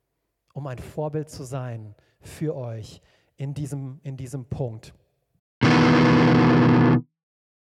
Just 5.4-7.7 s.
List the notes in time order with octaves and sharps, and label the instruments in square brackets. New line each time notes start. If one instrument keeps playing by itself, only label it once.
[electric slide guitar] B2 D#3 E3 B3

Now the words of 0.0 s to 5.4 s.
um ein Vorbild zu sein für euch in diesem, in diesem Punkt.